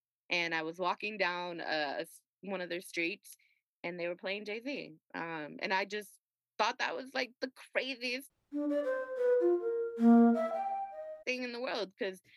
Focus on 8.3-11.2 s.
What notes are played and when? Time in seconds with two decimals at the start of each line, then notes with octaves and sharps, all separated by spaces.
8.53 D4
8.70 D5
8.84 C5
9.17 B4
9.40 F4
9.60 A#4
9.98 A#3
10.34 E5
10.53 G5
10.91 D#5